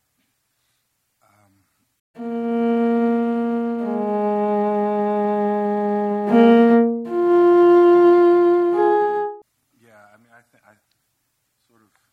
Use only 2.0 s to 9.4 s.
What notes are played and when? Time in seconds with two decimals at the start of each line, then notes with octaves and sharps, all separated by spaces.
2.20 A#3
3.84 G#3
6.29 A#3
7.10 F4
8.74 G#4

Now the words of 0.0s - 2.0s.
Um,